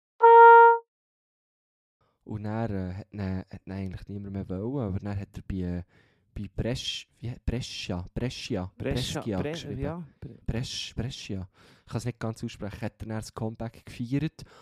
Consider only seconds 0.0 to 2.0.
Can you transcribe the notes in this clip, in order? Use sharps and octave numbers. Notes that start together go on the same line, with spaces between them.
A#4